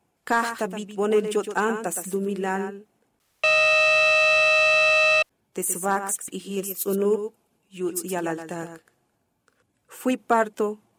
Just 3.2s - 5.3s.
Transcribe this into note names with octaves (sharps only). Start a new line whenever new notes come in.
D#5 E6